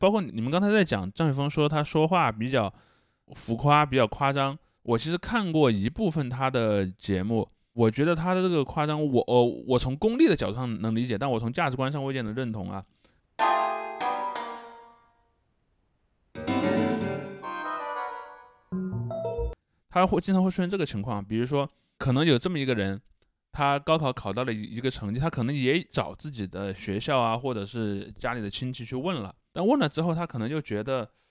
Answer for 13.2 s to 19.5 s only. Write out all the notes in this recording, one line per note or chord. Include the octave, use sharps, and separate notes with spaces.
A3 F4 G4 G#4
F#3 G3 B3
A#3
D#2
G3 B3 C4 D#4 E4
D3 F#3 G3 A3 C#4 D#4
E3 G#3 A3 B3
C#3 G3
D#4 F4 C5 G5 C#6
B4 D#5 E5
D4 B4 D5
A#4 B4 C#5 F#5
F#3
A#2
E5
A#4
A#1